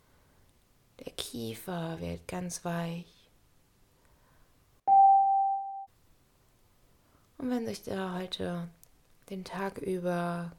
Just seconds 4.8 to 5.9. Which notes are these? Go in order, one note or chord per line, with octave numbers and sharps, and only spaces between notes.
G5